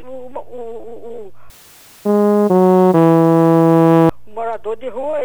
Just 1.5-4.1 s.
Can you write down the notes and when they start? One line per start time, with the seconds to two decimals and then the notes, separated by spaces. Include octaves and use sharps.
2.06 G#3
2.50 F#3
2.94 E3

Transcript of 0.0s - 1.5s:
o, o